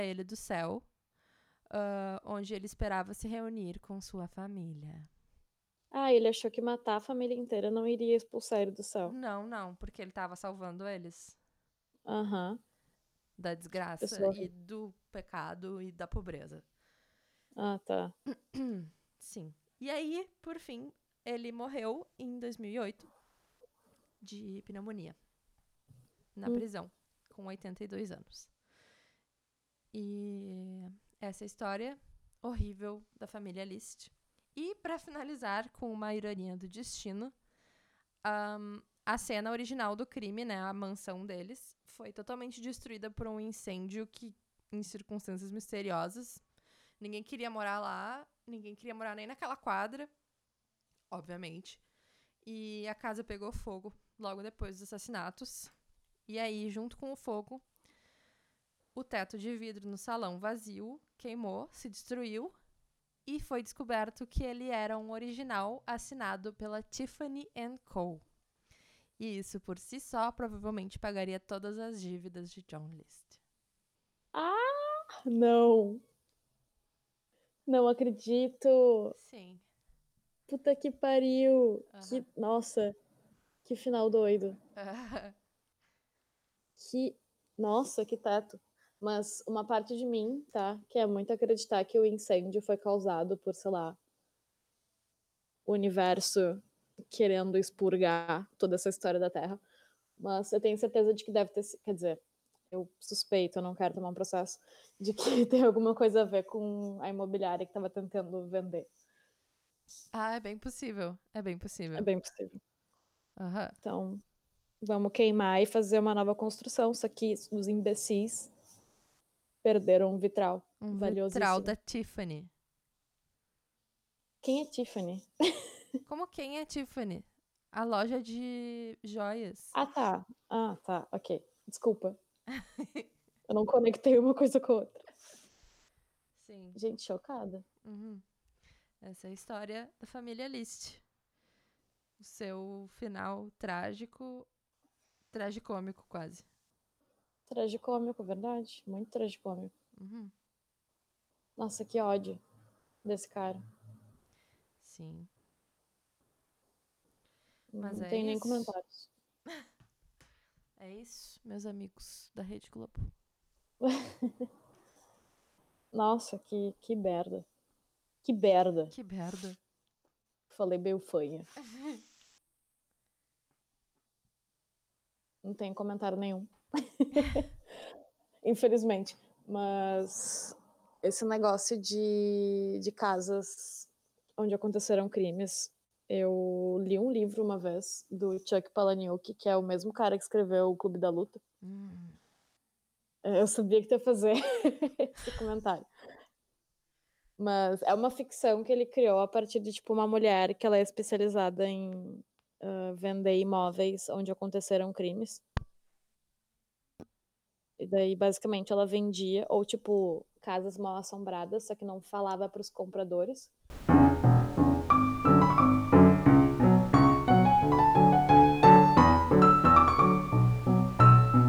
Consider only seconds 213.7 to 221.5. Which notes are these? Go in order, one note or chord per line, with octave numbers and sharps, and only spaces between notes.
E2 C#3
E1
E2 C#3
G#1 D6
F#2 D3 F#3 E6
B5
C#6
G#1 D6
F#2 D3 F#3
C#2
B2 F#3
C#2 C#6
B2 F#3 F#5
G#5
D2
B5
A5
D3 F#3 G#5
F#5
D2 G#5
D3 F#3 A5
E2 B5
D3 F#3
E6
E2 E6
D6
C#6
D3 F#3 D6
B1
B2 F#3
B1 E6
B2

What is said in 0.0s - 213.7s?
ele do céu, uh, onde ele esperava se reunir com sua família. Ah, ele achou que matar a família inteira não iria expulsar ele do céu. Não, não, porque ele estava salvando eles. Aham. Uhum. Da desgraça e do pecado e da pobreza. Ah, tá. Sim. E aí, por fim, ele morreu em 2008 de pneumonia na hum. prisão com 82 anos. E essa história horrível da família List. E para finalizar com uma ironia do destino, um, a cena original do crime, né, a mansão deles, foi totalmente destruída por um incêndio que, em circunstâncias misteriosas, ninguém queria morar lá, ninguém queria morar nem naquela quadra, obviamente. E a casa pegou fogo logo depois dos assassinatos. E aí, junto com o fogo, o teto de vidro no salão vazio queimou, se destruiu e foi descoberto que ele era um original assinado pela Tiffany Co. E isso por si só provavelmente pagaria todas as dívidas de John List. Ah, não. Não acredito. Sim. Puta que pariu. Que, nossa, que final doido. que. Nossa, que teto. Mas uma parte de mim, tá? Que é muito acreditar que o incêndio foi causado por, sei lá, o universo querendo expurgar toda essa história da Terra. Mas eu tenho certeza de que deve ter sido. Quer dizer, eu suspeito, eu não quero tomar um processo, de que tem alguma coisa a ver com a imobiliária que estava tentando vender. Ah, é bem possível. É bem possível. É bem possível. Uhum. Então, vamos queimar e fazer uma nova construção. Só que os imbecis perderam um vitral. Um vitral da Tiffany. Quem é Tiffany? Como quem é Tiffany? A loja de joias. Ah, tá. Ah, tá. Ok. Desculpa. Eu não conectei uma coisa com a outra. Sim. Gente, chocada. Uhum. Essa é a história da família List. O seu final trágico Tragicômico, quase. Tragicômico, verdade. Muito tragicômico. Uhum. Nossa, que ódio desse cara. Sim. Não Mas é tem nem isso. comentários. É isso, meus amigos da Rede Globo. Nossa, que, que merda. Que merda. Que merda. Falei meio fanha. Não tem comentário nenhum. Infelizmente. Mas esse negócio de, de casas onde aconteceram crimes. Eu li um livro uma vez do Chuck Palahniuk, que é o mesmo cara que escreveu o Clube da Luta. Hum. Eu sabia que ia fazer esse comentário. Mas é uma ficção que ele criou a partir de tipo uma mulher que ela é especializada em ah, vender imóveis onde aconteceram crimes. E daí basicamente ela vendia ou tipo casas mal assombradas, só que não falava para os compradores.